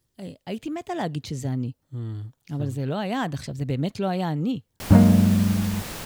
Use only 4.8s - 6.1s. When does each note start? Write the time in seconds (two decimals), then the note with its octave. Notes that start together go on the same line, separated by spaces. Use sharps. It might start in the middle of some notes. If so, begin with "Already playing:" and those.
4.90 G2 F#3 G#3 A#3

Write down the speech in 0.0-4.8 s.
אה, הייתי מתה להגיד שזה אני, mm, אבל כן. זה לא היה עד עכשיו, זה באמת לא היה אני.